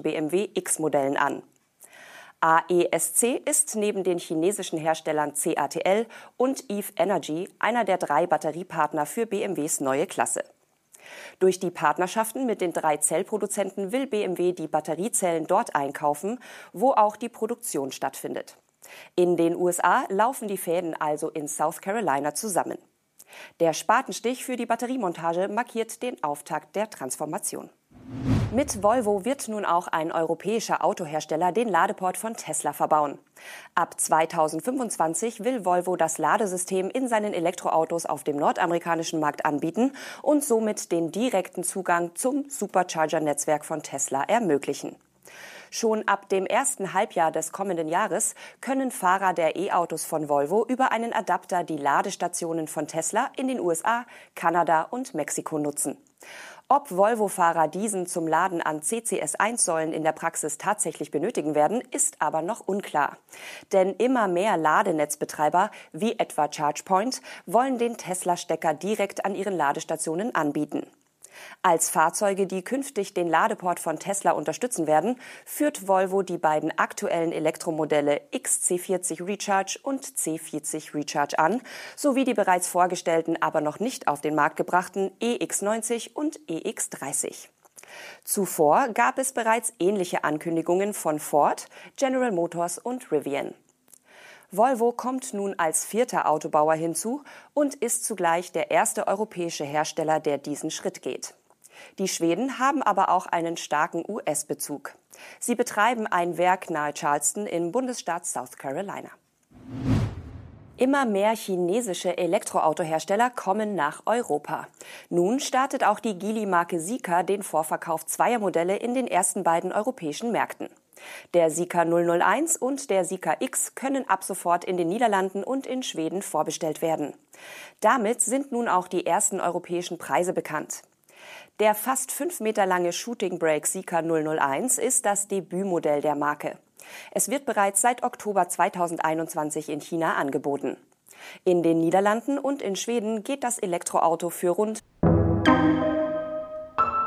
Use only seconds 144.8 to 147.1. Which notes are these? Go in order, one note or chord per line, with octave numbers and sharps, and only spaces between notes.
E2 G#2 E3
C4 D#4 G6
D#5
E6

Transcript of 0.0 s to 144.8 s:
BMW X-Modellen an. AESC ist neben den chinesischen Herstellern CATL und Eve Energy einer der drei Batteriepartner für BMWs neue Klasse. Durch die Partnerschaften mit den drei Zellproduzenten will BMW die Batteriezellen dort einkaufen, wo auch die Produktion stattfindet. In den USA laufen die Fäden also in South Carolina zusammen. Der Spatenstich für die Batteriemontage markiert den Auftakt der Transformation. Mit Volvo wird nun auch ein europäischer Autohersteller den Ladeport von Tesla verbauen. Ab 2025 will Volvo das Ladesystem in seinen Elektroautos auf dem nordamerikanischen Markt anbieten und somit den direkten Zugang zum Supercharger-Netzwerk von Tesla ermöglichen. Schon ab dem ersten Halbjahr des kommenden Jahres können Fahrer der E-Autos von Volvo über einen Adapter die Ladestationen von Tesla in den USA, Kanada und Mexiko nutzen. Ob Volvo-Fahrer diesen zum Laden an CCS1-Säulen in der Praxis tatsächlich benötigen werden, ist aber noch unklar. Denn immer mehr Ladenetzbetreiber, wie etwa ChargePoint, wollen den Tesla-Stecker direkt an ihren Ladestationen anbieten. Als Fahrzeuge, die künftig den Ladeport von Tesla unterstützen werden, führt Volvo die beiden aktuellen Elektromodelle XC40 Recharge und C40 Recharge an, sowie die bereits vorgestellten, aber noch nicht auf den Markt gebrachten EX90 und EX30. Zuvor gab es bereits ähnliche Ankündigungen von Ford, General Motors und Rivian. Volvo kommt nun als vierter Autobauer hinzu und ist zugleich der erste europäische Hersteller, der diesen Schritt geht. Die Schweden haben aber auch einen starken US-Bezug. Sie betreiben ein Werk nahe Charleston im Bundesstaat South Carolina. Immer mehr chinesische Elektroautohersteller kommen nach Europa. Nun startet auch die Geely-Marke Sika den Vorverkauf zweier Modelle in den ersten beiden europäischen Märkten. Der Sika 001 und der Sika X können ab sofort in den Niederlanden und in Schweden vorbestellt werden. Damit sind nun auch die ersten europäischen Preise bekannt. Der fast fünf Meter lange Shooting Brake Sika 001 ist das Debütmodell der Marke. Es wird bereits seit Oktober 2021 in China angeboten. In den Niederlanden und in Schweden geht das Elektroauto für rund